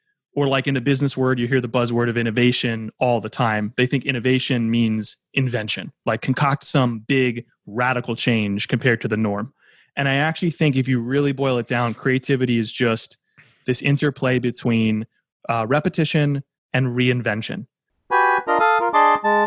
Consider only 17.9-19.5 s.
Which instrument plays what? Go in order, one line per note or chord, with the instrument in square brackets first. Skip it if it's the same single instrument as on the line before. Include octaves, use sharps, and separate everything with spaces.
[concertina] F#4 G4 B4 G#5 B5
D4 F4 A#4 D#5 A#5
A4 F5 D#6
F4 A#4
D4 G#4 D#5 A5 C6 D6
G#3 A5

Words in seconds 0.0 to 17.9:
or like in the business word, you hear the buzzword of innovation all the time. They think innovation means invention, like concoct some big radical change compared to the norm. And I actually think if you really boil it down, creativity is just this interplay between uh, repetition and reinvention,